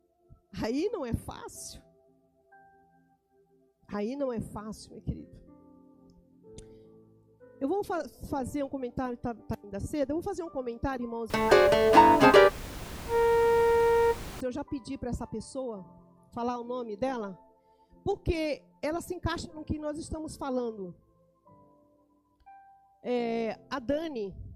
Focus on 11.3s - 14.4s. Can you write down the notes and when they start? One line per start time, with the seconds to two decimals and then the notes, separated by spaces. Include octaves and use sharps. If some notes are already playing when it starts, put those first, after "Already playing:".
11.34 A3
11.51 F#4 G#4 C5 D5
11.72 A3
11.93 G2 B3 E4 G#5 A#5
12.20 G#3 C4 C#4 G#4 C5 A5
12.34 G4 G#4 A#4 B4 D5
13.09 A#4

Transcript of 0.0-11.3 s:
Aí não é fácil. Aí não é fácil, meu querido. Eu vou fa fazer um comentário, tá, tá ainda cedo. Eu vou fazer um comentário, irmãos.